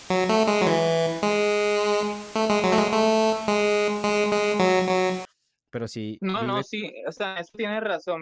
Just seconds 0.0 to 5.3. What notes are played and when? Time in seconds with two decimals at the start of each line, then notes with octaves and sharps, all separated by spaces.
0.10 F#3
0.29 A3
0.47 G#3
0.62 F#3
0.66 E3
1.23 G#3
2.35 A3
2.50 G#3
2.64 F#3
2.72 A3
2.77 G#3
2.92 A3
3.48 G#3
4.04 G#3
4.33 G#3
4.60 F#3
4.89 F#3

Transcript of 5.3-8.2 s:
Pero si No, no, sí, o sea, eso tienes razón.